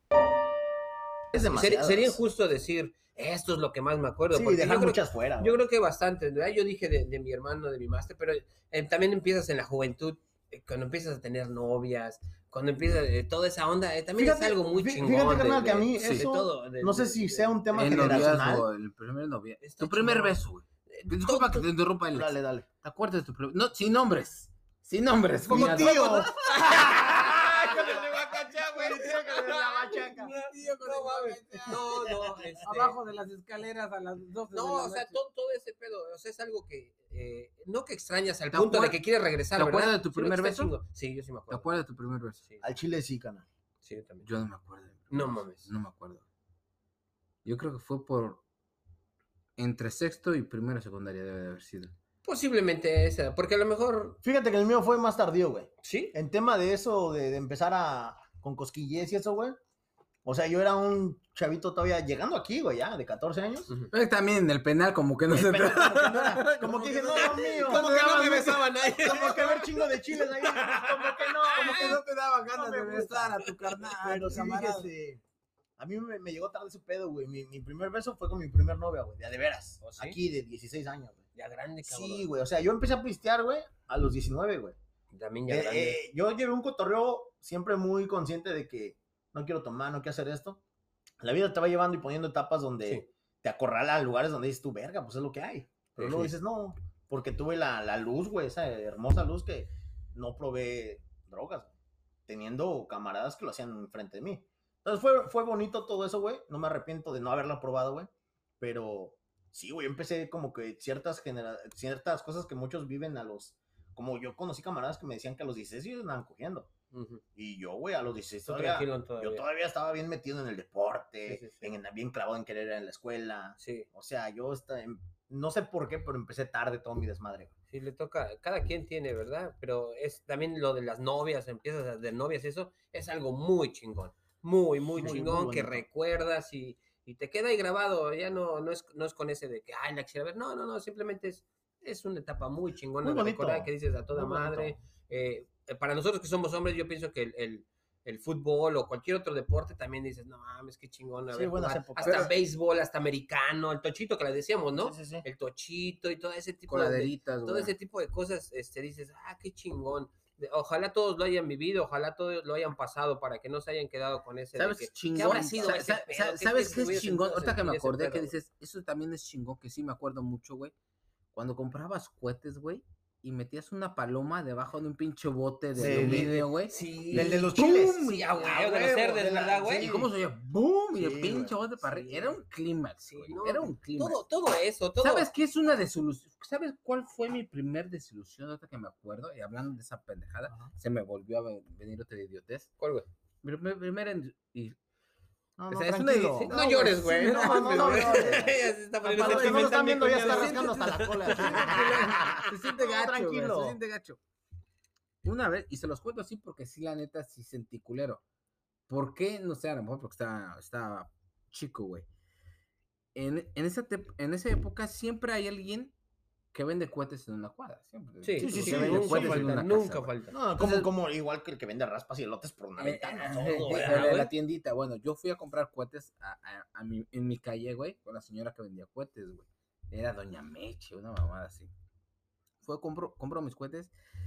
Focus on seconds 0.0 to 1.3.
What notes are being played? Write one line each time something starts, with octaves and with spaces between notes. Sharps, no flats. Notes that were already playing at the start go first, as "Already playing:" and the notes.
D5 A#5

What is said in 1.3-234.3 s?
Es Sería, injusto decir, esto es lo que más me acuerdo. sí, porque yo, creo, muchas fuera. yo creo que bastantes, ¿verdad? Yo dije de, de mi hermano, de mi máster, pero eh, también empiezas en la juventud, cuando empiezas a tener novias, cuando empiezas eh, toda esa onda, eh, también Fíjate- es algo muy chingón. fíjate, de- que a mí de eso todo, de- no sé si sea un tema El generacional. noviazgo, el primer. Está Tu primer chingón. beso, güey. Disculpa que te interrumpa, Alex. Dale, dale. ¿Te acuerdas de tu primer No, sin nombres. Sin nombres. Como tío. ¿no? No, no, este- Abajo de las escaleras a las 12 No, de la o sea, todo, todo ese pedo, o sea, es algo que, eh, no que extrañas al ¿Te punto de que quieres regresar, te ¿verdad? acuerdas de tu primer está beso? Sí, yo sí me ¿Te acuerdo. acuerdas de tu primer beso? Sí, Al chile sí, canal. sí, yo también. Yo no me acuerdo. No mames. No me acuerdo. Yo creo que fue por. Entre sexto y primero secundaria debe de haber sido. Posiblemente esa, porque a lo mejor, Fíjate que el mío fue más tardío, güey. sí, En tema de eso, de, de empezar a con cosquillez y eso, güey. O sea, yo era un chavito todavía llegando aquí, güey, ya, de 14 años. Eh, También en el penal, como que no se como que, no era- como que dije, no, Dios mío. Como que no me besaba nadie. Como que ver chingo de chiles ahí. Como que no. Como que no te daban ganas No de besar a tu carnal. a Pero sí este, a mí me, me llegó tarde ese pedo, güey. Mi, mi primer beso fue con mi primer novia, güey, de a de veras. ¿Oh, sí? Aquí, de 16 años, güey. Ya grande, cabrón. Sí, güey. O sea, yo empecé a pistear, güey, a los 19, güey. También ya Eh, grande. eh, yo llevé un cotorreo siempre muy consciente de que no quiero tomar, no quiero hacer esto. La vida te va llevando y poniendo etapas donde Sí. te acorrala a lugares donde dices tú, verga, pues es lo que hay. Pero Sí, luego dices, no, porque tuve la, la luz, güey, esa hermosa luz que no probé drogas, teniendo camaradas que lo hacían enfrente de mí. Entonces fue, fue bonito todo eso, güey. No me arrepiento de no haberlo probado, güey. Pero sí, güey, empecé como que ciertas, genera ciertas cosas que muchos viven a los... Como yo conocí camaradas que me decían que a los 16 ellos andaban cogiendo. Y yo, güey, a los 16 Tú todavía, yo todavía estaba bien metido en el deporte, Sí, sí, sí. En, bien clavado en querer ir a la escuela. Sí, O sea, yo em- no sé por qué, pero empecé tarde todo mi desmadre. güey. sí, le toca, cada quien tiene, ¿verdad? Pero es también lo de las novias, empiezas a- de novias, eso es algo muy chingón, muy, muy, Muy, chingón, muy que recuerdas y, y te queda ahí grabado, ya no, no, es, no es con ese de que, ay, la quisiera ver, no, no, no, simplemente es, es una etapa muy chingona Muy de recordar que dices a toda madre. Eh, para nosotros que somos hombres, yo pienso que el, el- el fútbol o cualquier otro deporte también dices, no mames, qué chingón. a Sí, ver, buenas jugar". épocas. Hasta béisbol, hasta americano, el tochito que le decíamos, ¿no? Sí, sí. El tochito y todo ese tipo de, Coladeritas, todo ese tipo de cosas, este, dices, ah, qué chingón. De- Ojalá todos lo hayan vivido, ojalá todos lo hayan pasado para que no se hayan quedado con ese. de ¿Sabes que, qué chingón? ¿Qué habrá sido Sa- ese sa- pedo? sa- ¿Qué- ¿Sabes qué qué es chingón? Ahorita que me acordé que dices, eso también es chingón, que sí me acuerdo mucho, güey. Cuando comprabas cohetes, güey, y metías una paloma debajo de un pinche bote de Sí. aluminio, güey. Sí. Del de los chiles. Y huevo, Ah, de los cerdes, ¿verdad, güey? ¿Y cómo se oía? ¡Boom! Y el pinche bote para arriba. Era un clímax, güey. no, Era un clímax. Todo, todo eso, todo. ¿Sabes qué es una desilusión? ¿Sabes cuál fue mi primer desilusión? Ahorita que me acuerdo, y hablando de esa pendejada, Ajá. se me volvió a ven- venir otra idiotez. ¿Cuál, güey? Mi primer, primera No, O no, sea, es una edición- No, llores, güey. sí, No, no, no, no, no, Ya se está poniendo Para los que no lo están viendo, ya está rascando hasta la cola. se siente No, gacho, tranquilo. se siente gacho. Una vez, y se los cuento así porque sí, la neta, sí sentí culero. ¿Por qué? No sé, a lo mejor porque estaba, estaba chico, güey. En, en, esa en esa época siempre hay alguien que vende cohetes en una cuadra. Siempre. Sí, Sí, sí, sí, nunca falta, nunca casa, falta. No, como, como igual que el que vende raspas y elotes por una Eh, ventana. eh, todo, eh, ¿verdad, en la tiendita, bueno, yo fui a comprar cohetes a, a- a mi- en mi calle, güey, con la señora que vendía cohetes, güey. Era Doña Meche, una mamada así. Fue, compro, compro mis cohetes,